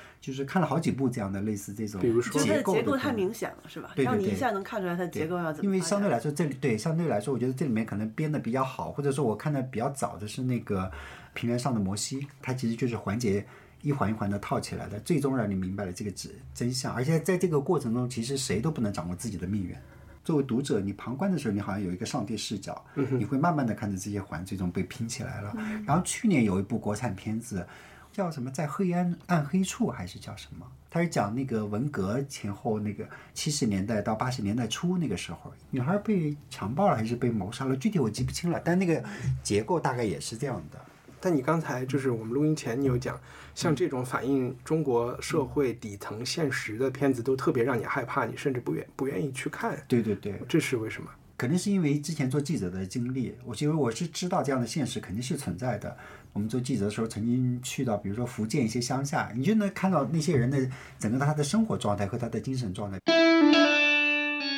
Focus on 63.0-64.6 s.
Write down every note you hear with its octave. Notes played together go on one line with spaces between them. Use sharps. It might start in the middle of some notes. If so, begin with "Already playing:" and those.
E4
D4
E4
D4
C#4